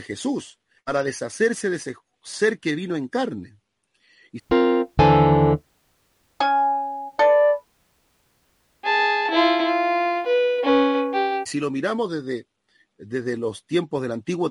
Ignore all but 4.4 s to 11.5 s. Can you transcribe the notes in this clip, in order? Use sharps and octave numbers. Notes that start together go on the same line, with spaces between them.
C4 F4 A#4
D#2 D3 E3 A4 C5 G#5
C#4 G#5
A4 B4 D5
G#4 A5
E4 F4
F4
B4
C#4 B4
G4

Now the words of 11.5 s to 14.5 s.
si lo miramos desde, desde los tiempos del Antiguo